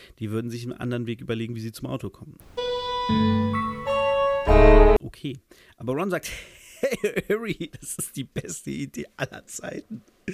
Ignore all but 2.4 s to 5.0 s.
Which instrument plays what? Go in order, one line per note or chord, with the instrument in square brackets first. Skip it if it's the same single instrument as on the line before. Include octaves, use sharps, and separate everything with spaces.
[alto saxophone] B4
[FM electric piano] G2 D3 A3
C#6 E6 B6
[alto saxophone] C#5 [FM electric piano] A5 C#6
[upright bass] D1 [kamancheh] G#3 A3 [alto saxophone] D#4 [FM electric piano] F5 B5